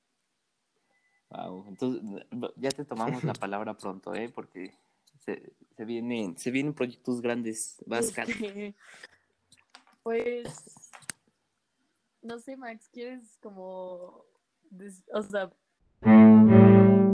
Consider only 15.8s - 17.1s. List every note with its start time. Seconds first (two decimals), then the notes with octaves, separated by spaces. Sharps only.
16.05 A2 A3
16.49 A2 G3